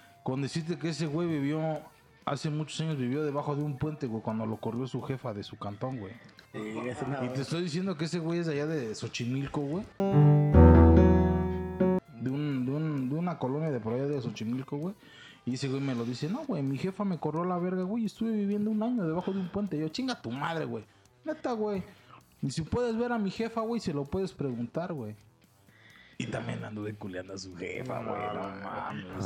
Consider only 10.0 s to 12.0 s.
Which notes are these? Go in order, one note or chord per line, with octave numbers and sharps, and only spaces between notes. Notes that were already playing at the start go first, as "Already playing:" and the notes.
Already playing: G3
D3
E2 F#3
E3
F#3
F#3